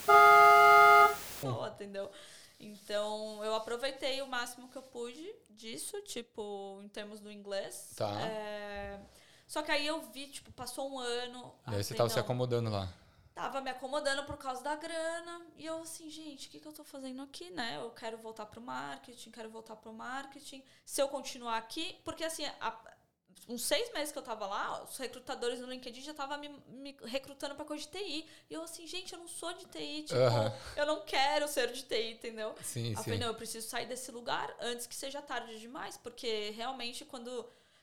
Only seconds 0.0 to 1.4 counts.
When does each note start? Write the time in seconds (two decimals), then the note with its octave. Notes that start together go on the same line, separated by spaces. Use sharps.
0.09 G#4 F5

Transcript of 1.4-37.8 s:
pessoa, entendeu? Então, eu aproveitei o máximo que eu pude disso, tipo, em termos do inglês. Tá. É, Só que aí eu vi, tipo, passou um ano. E aí você falei, tava se "Não, acomodando lá. tava me acomodando por causa da grana. E eu assim, gente, o que, que eu tô fazendo aqui, né? Eu quero voltar pro marketing, quero voltar pro marketing. Se eu continuar aqui, porque assim, há uns seis meses que eu tava lá, os recrutadores no LinkedIn já estavam me, me recrutando pra coisa de TI. E eu assim, gente, eu não sou de TI, tipo, Aham. eu não quero ser de TI, entendeu? Sim, eu sim. falei, não, eu preciso sair desse lugar antes que seja tarde demais, porque realmente quando,